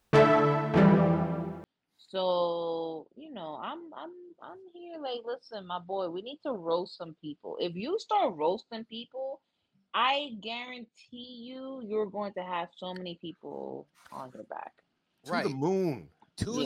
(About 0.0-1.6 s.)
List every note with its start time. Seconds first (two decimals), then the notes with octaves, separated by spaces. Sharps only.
0.13 D3 A3 E4 A4 E5
0.74 F2 E3 G3